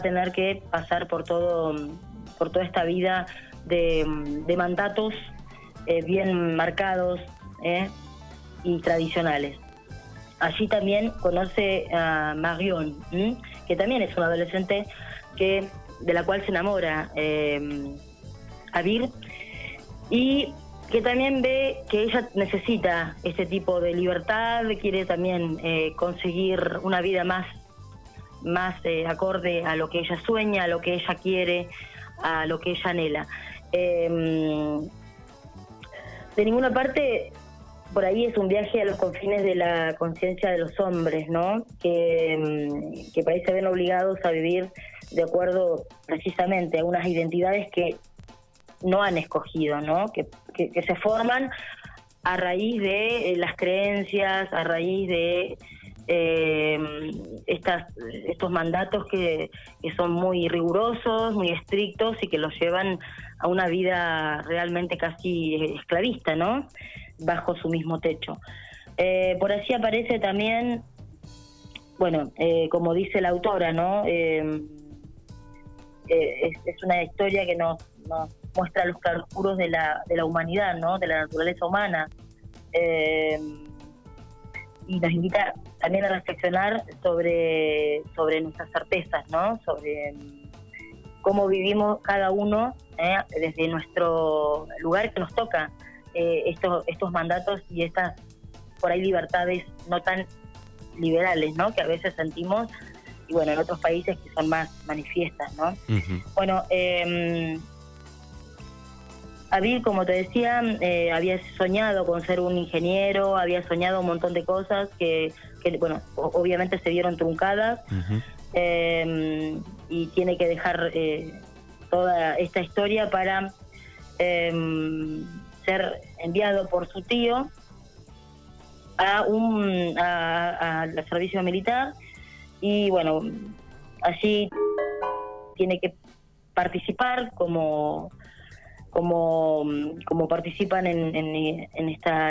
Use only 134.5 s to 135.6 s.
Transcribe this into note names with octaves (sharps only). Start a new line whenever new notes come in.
D#4 E4 G#4
D5 F5 C#6
C5 F#5 A5 B5 C#6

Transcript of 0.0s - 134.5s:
tener que pasar por todo, por toda esta vida de, de mandatos eh, bien marcados eh, y tradicionales. Allí también conoce a Marion, que también es una adolescente que de la cual se enamora eh, Abir y que también ve que ella necesita este tipo de libertad, quiere también eh, conseguir una vida más, más acorde a lo que ella sueña, a lo que ella quiere, a lo que ella anhela de ninguna parte por ahí es un viaje a los confines de la conciencia de los hombres, ¿no? Que, mm, que parece ven obligados a vivir de acuerdo precisamente a unas identidades que no han escogido, ¿no? Que, que, se forman a raíz de eh, las creencias, a raíz de eh, estas, estos mandatos que, son muy rigurosos, muy estrictos y que los llevan a una vida realmente casi esclavista, ¿no? Bajo su mismo techo. Eh, por así aparece también, bueno, eh, como dice la autora, ¿no? Eh, es, una historia que nos, muestra los claroscuros de la, de la humanidad, ¿no? De la naturaleza humana. y nos invita también a reflexionar sobre, sobre nuestras certezas, ¿no? Sobre cómo vivimos cada uno ¿eh? desde nuestro lugar que nos toca eh, estos, estos mandatos y estas, por ahí, libertades no tan liberales, ¿no? Que a veces sentimos, y bueno, en otros países que son más manifiestas, ¿no? Bueno, eh, Abil, como te decía, eh, había soñado con ser un ingeniero, había soñado un montón de cosas que, que bueno, obviamente se vieron truncadas. Em, y tiene que dejar eh, toda esta historia para em, ser enviado por su tío a un al servicio militar y bueno allí